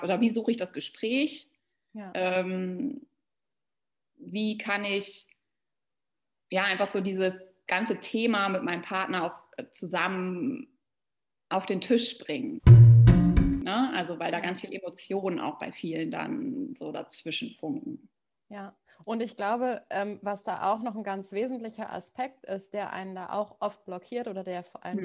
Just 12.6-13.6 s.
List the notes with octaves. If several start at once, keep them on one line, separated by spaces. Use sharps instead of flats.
A#2
F3 D4
C#4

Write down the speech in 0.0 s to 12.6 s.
oder wie suche ich das Gespräch? Ja. Ähm, wie kann ich ja einfach so dieses ganze Thema mit meinem Partner auf, äh, zusammen auf den Tisch bringen?